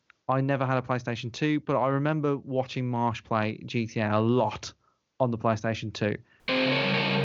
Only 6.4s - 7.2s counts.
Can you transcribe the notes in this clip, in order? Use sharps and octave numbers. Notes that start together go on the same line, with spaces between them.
C4 G#4 C5
C#3
A#4 C#5
G3
A#4 C#5
C#3